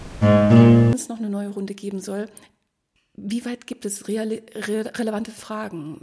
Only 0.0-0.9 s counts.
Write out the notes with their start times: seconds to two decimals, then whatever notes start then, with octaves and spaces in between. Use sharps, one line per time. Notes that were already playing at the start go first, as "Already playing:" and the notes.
0.22 G#2
0.50 A#2